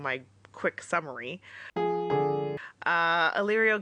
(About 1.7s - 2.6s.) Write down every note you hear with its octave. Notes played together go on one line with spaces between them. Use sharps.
F3 G#4
D3 G#4